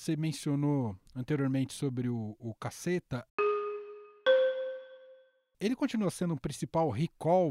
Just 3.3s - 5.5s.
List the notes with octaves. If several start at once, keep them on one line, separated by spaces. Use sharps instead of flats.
G#4
C5